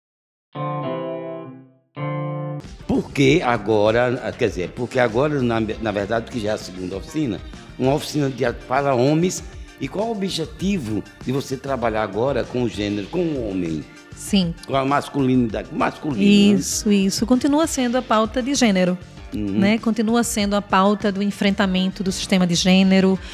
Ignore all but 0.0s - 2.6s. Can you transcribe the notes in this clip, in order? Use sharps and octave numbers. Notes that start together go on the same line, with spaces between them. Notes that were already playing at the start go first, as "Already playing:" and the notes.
D3 F3
C3 E3
D3 F3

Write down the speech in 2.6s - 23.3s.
porque agora, quer dizer, porque agora, na, na verdade, que já é a segunda oficina, uma oficina de, para homens e qual o objetivo de você trabalhar agora com o gênero, com o homem? Sim. Com a masculinidade. Masculino, isso, isso. Continua sendo a pauta de gênero. Uhum. Né? Continua sendo a pauta do enfrentamento do sistema de gênero,